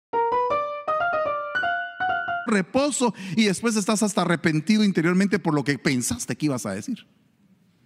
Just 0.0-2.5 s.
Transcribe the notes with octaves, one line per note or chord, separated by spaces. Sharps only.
A#4 A#5
B4 B5
D5 D6
D#5 D#6
F5 F6
D#5 D#6
D5 D6
F#6
F5 F6
F#5 F#6
F5 F6
F5 F6